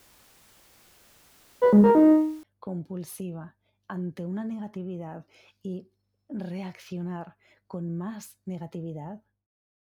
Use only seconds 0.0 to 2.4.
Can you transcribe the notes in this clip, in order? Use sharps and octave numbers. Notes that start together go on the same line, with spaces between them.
B4
G#3
A#4
D#4